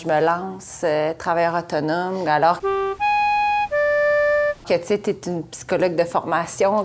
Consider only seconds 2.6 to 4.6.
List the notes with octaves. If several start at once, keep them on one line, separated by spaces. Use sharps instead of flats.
G4
G#5
D5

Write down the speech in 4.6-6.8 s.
que tu sais es une psychologue de formation